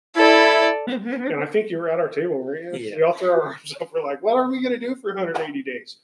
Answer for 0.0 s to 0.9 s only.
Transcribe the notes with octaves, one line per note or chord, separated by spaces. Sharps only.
E4 A4 D5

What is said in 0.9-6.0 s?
And I think you were at our table, weren't you? Yeah. We all threw our arms up. We're like, what are we going to do for 180 days?